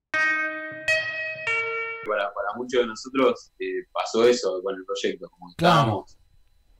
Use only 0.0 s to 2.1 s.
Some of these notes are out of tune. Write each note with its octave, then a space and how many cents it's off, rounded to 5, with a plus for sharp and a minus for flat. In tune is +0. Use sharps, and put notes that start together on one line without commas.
D#4 +5
D#5 +30
A#4 -40